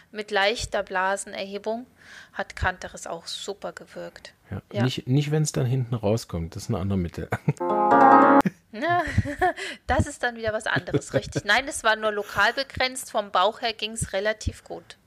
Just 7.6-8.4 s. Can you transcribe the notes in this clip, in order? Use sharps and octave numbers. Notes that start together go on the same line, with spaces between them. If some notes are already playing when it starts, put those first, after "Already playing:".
Already playing: F3 C4 F4
G#3
C#3 A#3
C4
G#3 D#4
C#4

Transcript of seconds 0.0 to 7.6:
mit leichter Blasenerhebung, hat Kanteres auch super gewirkt. Ja, ja. Nicht, nicht wenn es dann hinten rauskommt, das ist ein anderes Mittel.